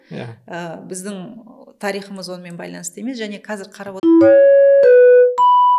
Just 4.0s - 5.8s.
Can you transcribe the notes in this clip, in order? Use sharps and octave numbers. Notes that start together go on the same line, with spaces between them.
E4
C#5
B4
B5